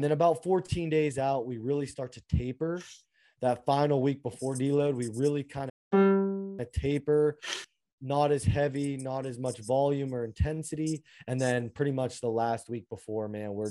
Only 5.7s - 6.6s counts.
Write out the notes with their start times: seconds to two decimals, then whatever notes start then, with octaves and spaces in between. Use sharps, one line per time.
5.93 G3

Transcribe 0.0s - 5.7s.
then about 14 days out, we really start to taper. That final week before deload, we really kind